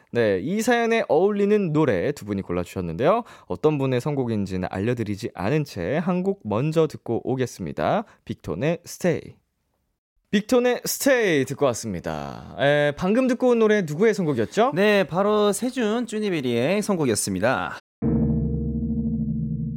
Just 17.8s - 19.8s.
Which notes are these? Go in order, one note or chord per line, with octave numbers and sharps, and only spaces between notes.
C#2 C3 D#3 E3 A3 A#3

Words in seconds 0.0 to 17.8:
네, 이 사연에 어울리는 노래 두 분이 골라주셨는데요. 어떤 분의 선곡인지는 알려드리지 않은 채 한 곡 먼저 듣고 오겠습니다. 빅톤의 Stay. 빅톤의 Stay 듣고 왔습니다. 에, 방금 듣고 온 노래 누구의 선곡이었죠? 네, 바로 세준 쭈니베리의 선곡이었습니다.